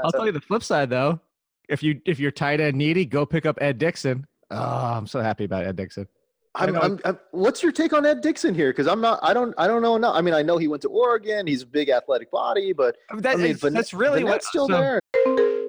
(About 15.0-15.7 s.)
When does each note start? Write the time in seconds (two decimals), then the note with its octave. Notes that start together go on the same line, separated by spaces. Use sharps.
15.14 A#4 C5
15.26 C4
15.37 G#4 A#4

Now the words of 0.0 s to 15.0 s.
I'll tell you the flip side though. If you if you're tight end needy, go pick up Ed Dickson. Oh, I'm so happy about Ed Dickson. I'm, I'm, I'm, what's your take on Ed Dickson here? Because I'm not. I don't. I don't know. No, I mean, I know he went to Oregon. He's a big athletic body, but that, I mean, that's really what's still so, there.